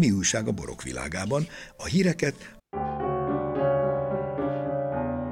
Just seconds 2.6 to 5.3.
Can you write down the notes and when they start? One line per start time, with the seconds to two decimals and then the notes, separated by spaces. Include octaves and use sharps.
2.73 D2 G4
3.00 C#3 F#4
3.27 G3 D4
3.55 C#3 C#4
3.82 G3
4.10 G3
4.38 C#3 D4
4.65 C#3
4.92 E2